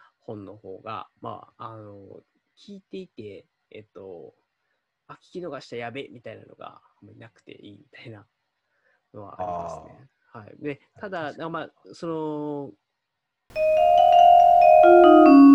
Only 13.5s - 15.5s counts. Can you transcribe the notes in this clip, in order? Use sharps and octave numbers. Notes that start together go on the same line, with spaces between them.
D#5
F5
F#5
F5
F#5
F5
D#5
F4
D#4
C#4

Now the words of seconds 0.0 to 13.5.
本の方が、まあ、あの、聞いていて、えっと、あ、聞き逃したやべみたいなのがあんまりなくていいみたいなのはありますね。はい。で、ただ、まあ、その、